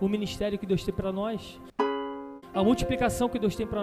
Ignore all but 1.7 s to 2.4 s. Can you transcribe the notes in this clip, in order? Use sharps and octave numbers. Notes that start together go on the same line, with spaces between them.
C#4 G#4 B4 B5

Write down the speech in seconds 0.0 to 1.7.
o ministério que Deus tem para nós,